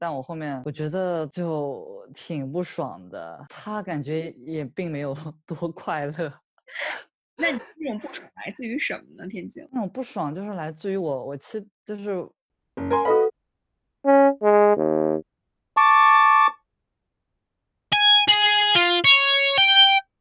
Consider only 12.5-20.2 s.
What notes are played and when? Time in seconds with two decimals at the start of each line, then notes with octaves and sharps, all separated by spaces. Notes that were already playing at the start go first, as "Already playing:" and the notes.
12.77 F#1
12.90 A#4 G#5 C6
13.05 F#4 A4 B4 D#5 F5 B5
14.06 C#4
14.43 G#3
14.77 D#2
15.77 A5 C#6 D6
17.93 G#5
18.28 G#4
18.75 F4
19.04 C#5
19.58 G5